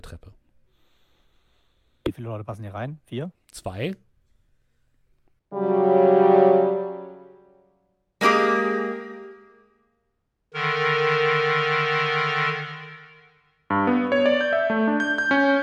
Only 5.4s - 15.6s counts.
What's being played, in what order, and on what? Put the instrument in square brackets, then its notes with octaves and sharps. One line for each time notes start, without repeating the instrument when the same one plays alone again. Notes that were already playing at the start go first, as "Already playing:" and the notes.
[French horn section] C#3 F#3 G3
[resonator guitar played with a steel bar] G#3 A#3 C4 G4 G#4
[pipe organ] D3 D#3 A#4
[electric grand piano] G2
B3
C#5
D5
G6
E5
A3
D4
G6
G6
C#4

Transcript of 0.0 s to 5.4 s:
Treppe. Wie viele Leute passen hier rein? Vier? Zwei.